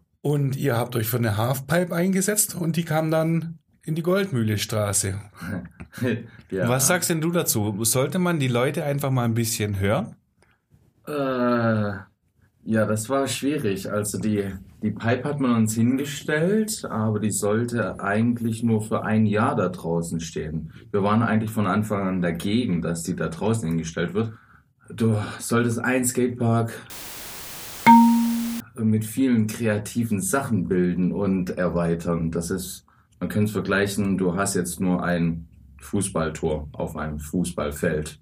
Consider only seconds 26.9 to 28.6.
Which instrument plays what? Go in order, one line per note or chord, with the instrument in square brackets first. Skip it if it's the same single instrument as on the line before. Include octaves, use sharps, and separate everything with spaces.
[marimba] A#3 A#5